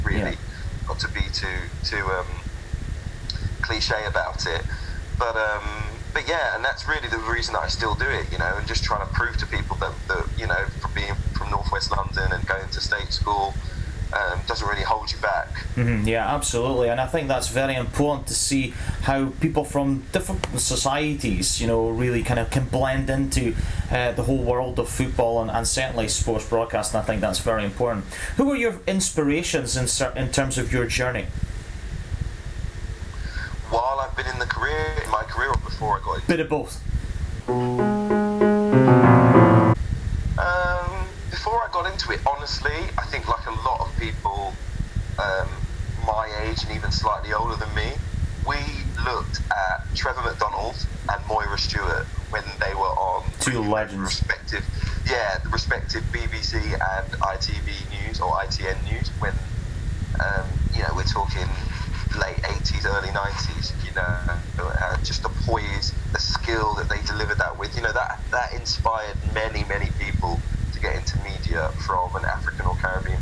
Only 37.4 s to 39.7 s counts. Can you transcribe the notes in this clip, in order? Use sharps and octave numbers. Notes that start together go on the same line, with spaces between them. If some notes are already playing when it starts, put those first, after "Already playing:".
B2
G#3
G#3
G#3
C3
B2
F2 A#2
A2 F3